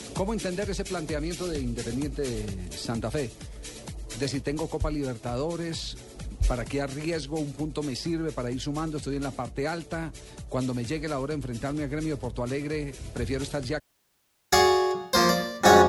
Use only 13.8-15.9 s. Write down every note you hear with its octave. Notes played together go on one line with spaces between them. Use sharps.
F#4 G#4 D5 F5 F#5
F3 A#3 C5
D5
F2 G#2 C#3 D4 F#4 C#5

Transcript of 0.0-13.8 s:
¿Cómo entender ese planteamiento de Independiente Santa Fe? de si tengo Copa Libertadores, para qué arriesgo, un punto me sirve para ir sumando, estoy en la parte alta, cuando me llegue la hora de enfrentarme al gremio de Porto Alegre, prefiero estar ya